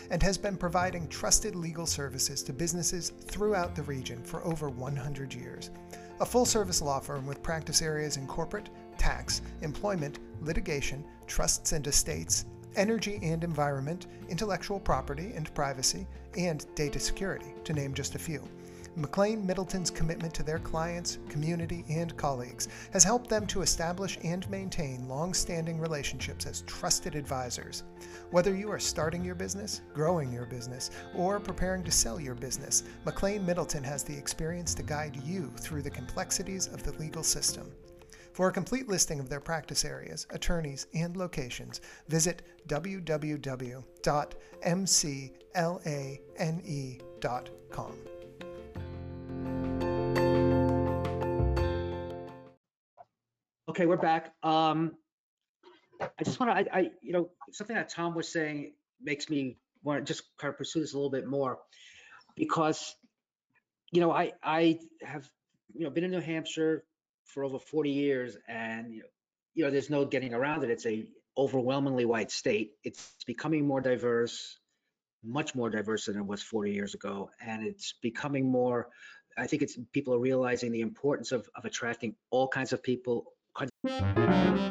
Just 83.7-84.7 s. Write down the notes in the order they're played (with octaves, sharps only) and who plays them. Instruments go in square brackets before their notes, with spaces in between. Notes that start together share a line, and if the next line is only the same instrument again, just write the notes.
[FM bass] C4
G2
[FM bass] A#2 [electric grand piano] E4 F4 G#4
[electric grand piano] C2 D4 F5 [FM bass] F#3
[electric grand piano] D2 F3 G#3
[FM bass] G3 [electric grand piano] C4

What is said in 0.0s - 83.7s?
and has been providing trusted legal services to businesses throughout the region for over 100 years. A full service law firm with practice areas in corporate, tax, employment, litigation, trusts and estates, energy and environment, intellectual property and privacy, and data security, to name just a few. McLane Middleton's commitment to their clients, community, and colleagues has helped them to establish and maintain long standing relationships as trusted advisors. Whether you are starting your business, growing your business, or preparing to sell your business, McLane Middleton has the experience to guide you through the complexities of the legal system. For a complete listing of their practice areas, attorneys, and locations, visit www.mclane.com. Okay, we're back. Um, I just want to, I, I, you know, something that Tom was saying makes me want to just kind of pursue this a little bit more because, you know, I, I have, you know, been in New Hampshire for over 40 years and, you know, you know, there's no getting around it. It's a overwhelmingly white state. It's becoming more diverse, much more diverse than it was 40 years ago. And it's becoming more, I think it's people are realizing the importance of, of attracting all kinds of people, kinds